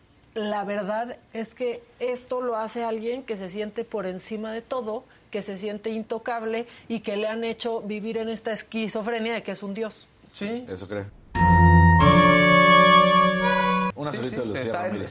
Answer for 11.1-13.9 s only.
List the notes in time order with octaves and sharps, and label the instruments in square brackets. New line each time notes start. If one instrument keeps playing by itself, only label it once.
[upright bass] F2 E3 [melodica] A#5
[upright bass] D3 F3 [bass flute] F#3 [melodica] C#5 [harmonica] D5 C#6
[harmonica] B4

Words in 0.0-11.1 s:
la verdad es que esto lo hace alguien que se siente por encima de todo, que se siente intocable y que le han hecho vivir en esta esquizofrenia de que es un dios. Sí. Eso cree.